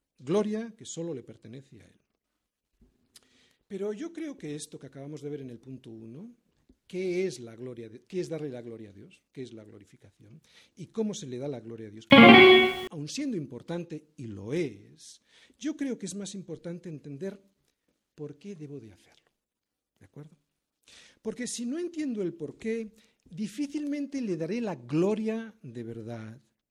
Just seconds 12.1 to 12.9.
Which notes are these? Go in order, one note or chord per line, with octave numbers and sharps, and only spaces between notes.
C#4
A#3
F4
G4
F#4